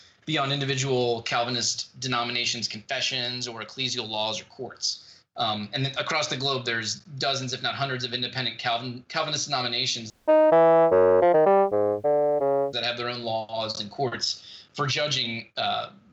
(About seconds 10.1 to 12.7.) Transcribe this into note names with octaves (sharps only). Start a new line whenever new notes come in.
D#4
E3
F#2
F3
D#3
G3
G#2
D3
C#3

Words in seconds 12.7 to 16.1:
that have their own laws and courts for judging uh,